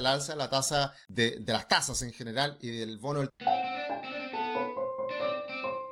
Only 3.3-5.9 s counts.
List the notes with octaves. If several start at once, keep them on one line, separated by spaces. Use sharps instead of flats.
B3
C4 F#5
C4
D4
G5
C4
D4
C4
B3 A4 A5
B4 B5
C5 C6
C5 C6
D4
C4 D5 D6
C4
C5 C6